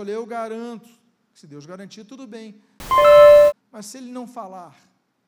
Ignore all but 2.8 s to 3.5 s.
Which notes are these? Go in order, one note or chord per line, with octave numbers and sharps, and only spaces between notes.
C6
D5
E6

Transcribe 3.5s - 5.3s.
Mas se Ele não falar,